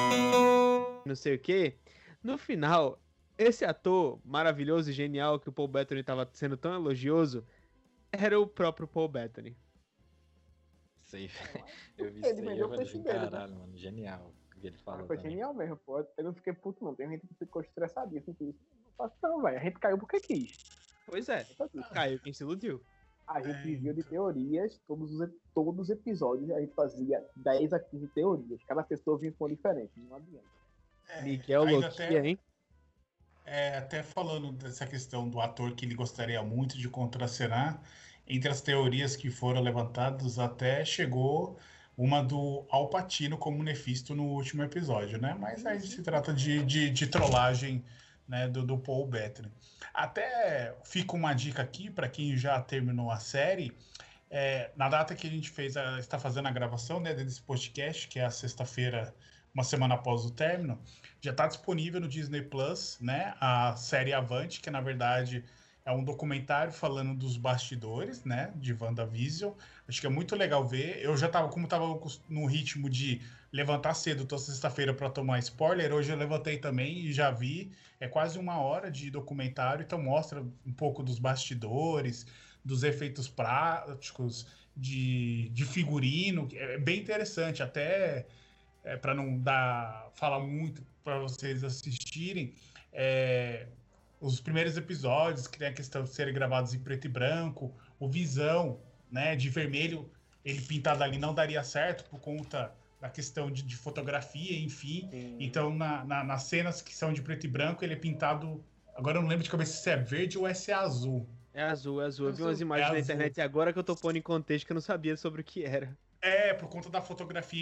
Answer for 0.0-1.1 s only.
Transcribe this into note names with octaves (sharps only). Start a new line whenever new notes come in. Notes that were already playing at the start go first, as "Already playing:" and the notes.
Already playing: B2 B5
B3
B3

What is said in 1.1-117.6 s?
não sei o quê. No final, esse ator maravilhoso e genial que o Paul Bettany tava sendo tão elogioso era o próprio Paul Bettany. Sei. Eu vi Ele isso aí, assim, né? caralho, mano, genial. O que ele Ah, falou foi também. genial mesmo, pô. Eu não fiquei puto, não. Tem gente que ficou estressadíssimo com isso. Não faço não, velho. A gente caiu porque quis. Pois é, caiu quem se iludiu. A gente É, vivia de teorias, todos os, todos os episódios a gente fazia 10 a 15 teorias. Cada pessoa vinha com uma diferente, não adianta. É, Miguel Loquia, até- hein? É, até falando dessa questão do ator que ele gostaria muito de contracenar, entre as teorias que foram levantadas, até chegou uma do Al Pacino como Nefisto no último episódio, né? Mas aí se trata de, de, de trollagem né, do, do Paul Bettany. Até fica uma dica aqui para quem já terminou a série. é, na data que a gente fez, a, está fazendo a gravação né, desse podcast, que é a sexta-feira, uma semana após o término, já está disponível no Disney Plus, né? A série Avante, que na verdade é um documentário falando dos bastidores, né? De WandaVision. Acho que é muito legal ver. Eu já tava, como tava no ritmo de levantar cedo toda sexta-feira para tomar spoiler, hoje eu levantei também e já vi. É quase uma hora de documentário, então mostra um pouco dos bastidores, dos efeitos práticos, de, de figurino. É bem interessante, até é, para não dar falar muito para vocês assistirem, é, os primeiros episódios que tem a questão de serem gravados em preto e branco, o Visão, né, de vermelho, ele pintado ali não daria certo por conta da questão de, de fotografia, enfim. Então, na, na- nas cenas que são de preto e branco, ele é pintado. Agora eu não lembro de cabeça se é verde ou é se é azul. É azul, é azul. Eu vi Azul. umas imagens É na azul. internet agora que eu tô pondo em contexto que eu não sabia sobre o que era. É, por conta da fotografia